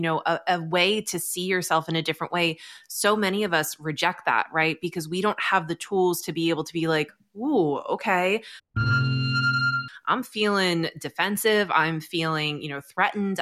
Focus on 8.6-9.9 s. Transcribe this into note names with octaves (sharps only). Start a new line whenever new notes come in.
A2 C3 F6